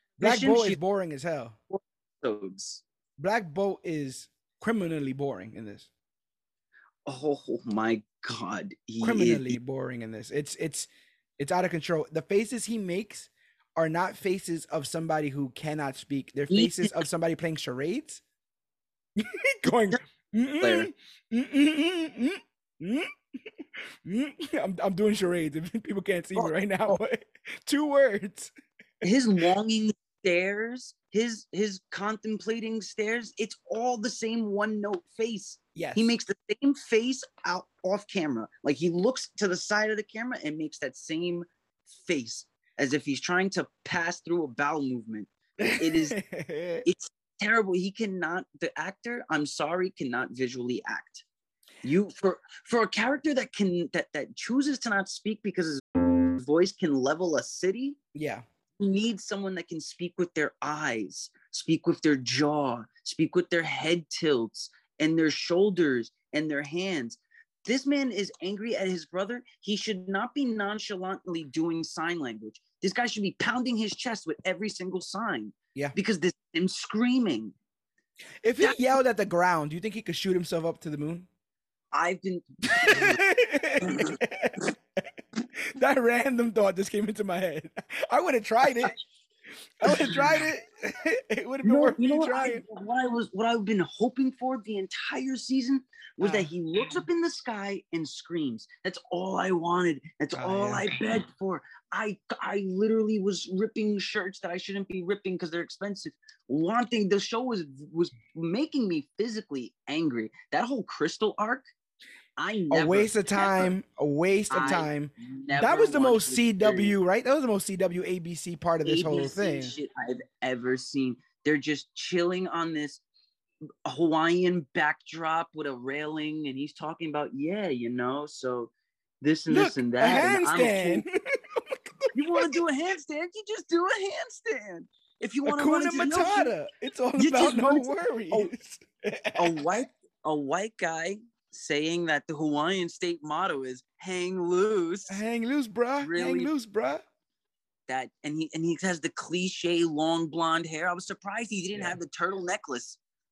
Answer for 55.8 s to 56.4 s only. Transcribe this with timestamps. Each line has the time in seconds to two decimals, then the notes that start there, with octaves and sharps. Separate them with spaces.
55.95 F2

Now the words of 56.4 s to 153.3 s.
voice can level a city. Yeah need someone that can speak with their eyes, speak with their jaw, speak with their head tilts and their shoulders and their hands. This man is angry at his brother. He should not be nonchalantly doing sign language. This guy should be pounding his chest with every single sign. Yeah. Because this him screaming. If he that, yelled at the ground, do you think he could shoot himself up to the moon? I've been that random thought just came into my head. I would have tried it. I would have tried it. it would have been no, worth you know me what trying. I, what I was, what I've been hoping for the entire season was that he looks up in the sky and screams. That's all I wanted. That's uh, all yeah. I begged for. I, I literally was ripping shirts that I shouldn't be ripping because they're expensive. Wanting the show was was making me physically angry. That whole crystal arc I a waste of time, never, a waste of time. That was the most CW, right? That was the most CW ABC part of this ABC whole thing. Shit I've ever seen. They're just chilling on this Hawaiian backdrop with a railing, and he's talking about, yeah, you know, so this and Look, this and that. A handstand. And you want to do a handstand? You just do a handstand. If you want to run Matata, it's all about no oh, worries. a white a white guy saying that the Hawaiian state motto is "Hang loose." Hang loose, bruh. Really, Hang loose, bruh. That and he and he has the cliche long blonde hair. I was surprised he didn't yeah. have the turtle necklace.